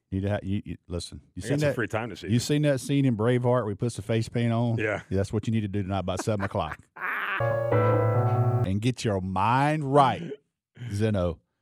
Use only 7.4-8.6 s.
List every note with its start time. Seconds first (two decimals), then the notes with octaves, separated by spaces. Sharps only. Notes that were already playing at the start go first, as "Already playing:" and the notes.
Already playing: A#2 C#5
7.51 A#2
7.72 A2 B4
7.86 C5
7.93 A2
7.99 B4
8.14 B2
8.35 B2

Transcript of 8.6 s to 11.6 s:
and get your mind right, Zinno,